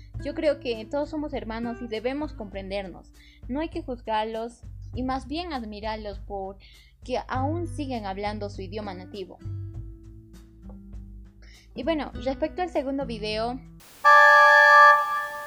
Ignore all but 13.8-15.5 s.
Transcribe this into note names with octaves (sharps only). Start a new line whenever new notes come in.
D5 G#5 A5 D6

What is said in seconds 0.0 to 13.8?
Yo creo que todos somos hermanos y debemos comprendernos. No hay que juzgarlos y más bien admirarlos por que aún siguen hablando su idioma nativo. Y bueno, respecto al segundo video,